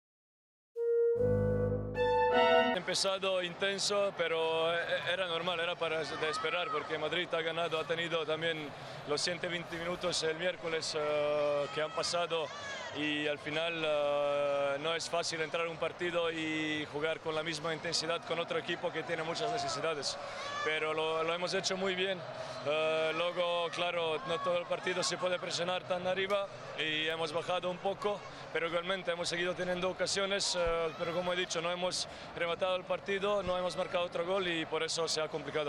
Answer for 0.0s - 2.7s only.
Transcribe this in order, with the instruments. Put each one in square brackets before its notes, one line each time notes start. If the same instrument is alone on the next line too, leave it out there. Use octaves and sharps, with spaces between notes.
[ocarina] A#4
[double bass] G#1 [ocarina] B4
[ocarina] B4 [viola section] A5
[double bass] B3 [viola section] E5 F#5 A#5